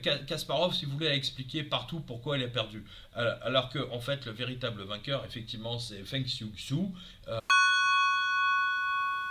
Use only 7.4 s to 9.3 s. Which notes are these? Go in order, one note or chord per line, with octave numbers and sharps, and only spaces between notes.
C#6 F#6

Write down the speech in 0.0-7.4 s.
Kasparov, si vous voulez, a expliqué partout pourquoi il a perdu. Alors que, en fait, le véritable vainqueur, effectivement, c'est Feng Xiu